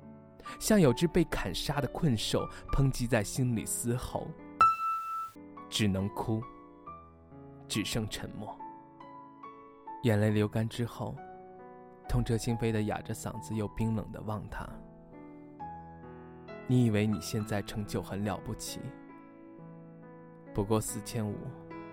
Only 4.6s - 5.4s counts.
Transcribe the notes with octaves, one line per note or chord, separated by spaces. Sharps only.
E6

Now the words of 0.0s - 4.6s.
像有只被砍杀的困兽，抨击在心里嘶吼，